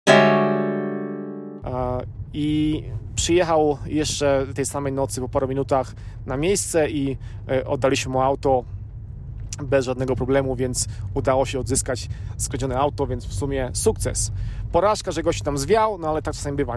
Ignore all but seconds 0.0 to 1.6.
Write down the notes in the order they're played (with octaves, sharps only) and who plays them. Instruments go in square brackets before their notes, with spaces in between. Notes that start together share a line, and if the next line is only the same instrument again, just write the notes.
[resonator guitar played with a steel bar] D3 G3 G#3 F#4 C#5 E5